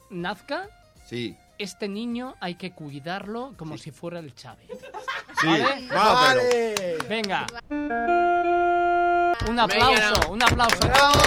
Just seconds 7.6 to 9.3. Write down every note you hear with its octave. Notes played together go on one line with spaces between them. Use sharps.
D4
A#3
F4
F4